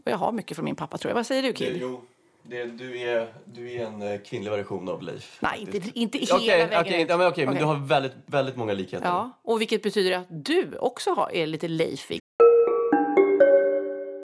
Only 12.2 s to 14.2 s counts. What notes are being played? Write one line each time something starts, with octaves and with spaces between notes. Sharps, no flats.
A#4
G#4
D4
G4
C#5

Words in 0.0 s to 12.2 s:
Och jag har mycket från min pappa tror jag. Vad säger du Det, Kid? jo, det, du, är, du är en eh, kvinnlig version av Leif. Nej, faktiskt. inte, inte hela Okej, vägen okej, ut. ja, men, okej, men Okej. du har väldigt, väldigt många likheter. Ja, och vilket betyder att du också har, är lite Leifig.